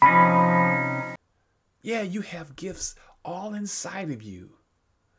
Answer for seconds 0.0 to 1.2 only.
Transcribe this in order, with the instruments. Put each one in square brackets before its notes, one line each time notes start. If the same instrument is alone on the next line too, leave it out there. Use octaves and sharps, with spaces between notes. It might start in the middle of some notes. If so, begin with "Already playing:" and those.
[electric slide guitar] C3 C#4 D#4 [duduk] F3 [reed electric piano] B5